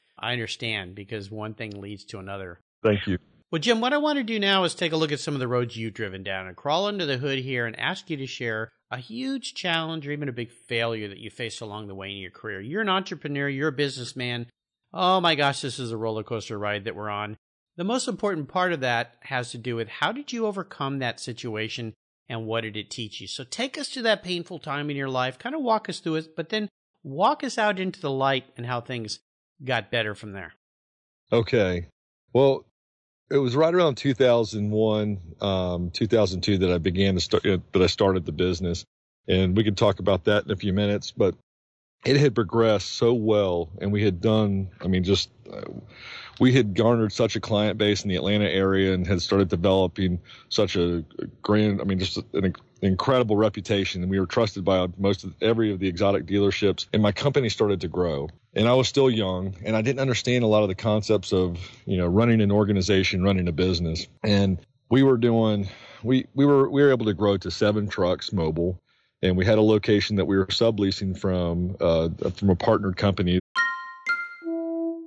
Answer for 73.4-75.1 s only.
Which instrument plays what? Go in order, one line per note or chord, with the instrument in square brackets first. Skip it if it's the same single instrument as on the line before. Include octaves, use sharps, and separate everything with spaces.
[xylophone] C6 F6 A#6
F6 C7
[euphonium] E4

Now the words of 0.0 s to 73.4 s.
I understand because one thing leads to another. Thank you. Well, Jim, what I want to do now is take a look at some of the roads you've driven down and crawl under the hood here and ask you to share a huge challenge or even a big failure that you faced along the way in your career. You're an entrepreneur, you're a businessman. Oh my gosh, this is a roller coaster ride that we're on. The most important part of that has to do with how did you overcome that situation and what did it teach you? So take us to that painful time in your life, kind of walk us through it, but then walk us out into the light and how things got better from there. Okay. Well, it was right around 2001, um, 2002 that I began to start, uh, that I started the business. And we could talk about that in a few minutes, but it had progressed so well and we had done, I mean, just, we had garnered such a client base in the Atlanta area and had started developing such a grand, I mean, just an incredible reputation. And we were trusted by most of every of the exotic dealerships. And my company started to grow. And I was still young and I didn't understand a lot of the concepts of, you know, running an organization, running a business. And we were doing, we, we were, we were able to grow to seven trucks mobile and we had a location that we were subleasing from uh, from a partnered company